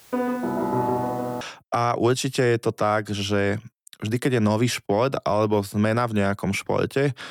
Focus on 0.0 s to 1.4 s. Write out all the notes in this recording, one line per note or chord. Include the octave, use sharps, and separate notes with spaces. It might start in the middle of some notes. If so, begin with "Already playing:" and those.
B3
B3
C2
C2
B2
B2
B3
B3